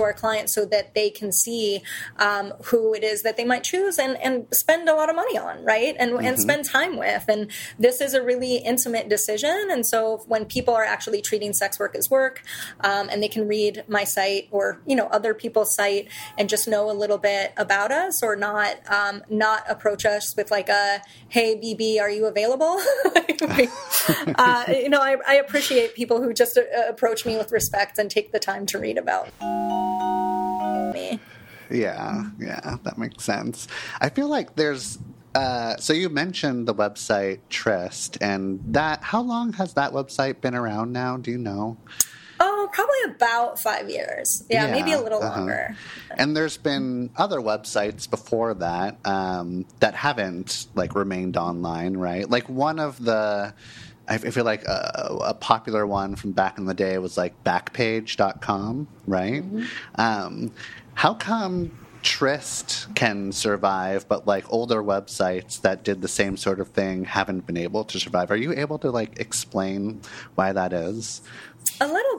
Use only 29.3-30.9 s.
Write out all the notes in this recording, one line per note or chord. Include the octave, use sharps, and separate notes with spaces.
G#3 D#4 F#4 F5 G#5
F#5 A#5
G#3 D#4 F#4 F#5 A#5
G#3 D#4 F#4 D#5 F#5
C#5 F5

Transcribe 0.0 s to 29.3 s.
our clients so that they can see um, who it is that they might choose and, and spend a lot of money on right and, mm-hmm. and spend time with and this is a really intimate decision and so when people are actually treating sex work as work um, and they can read my site or you know other people's site and just know a little bit about us us or not um, not approach us with like a hey bb are you available uh, you know I, I, appreciate people who just uh, approach me with respect and take the time to read about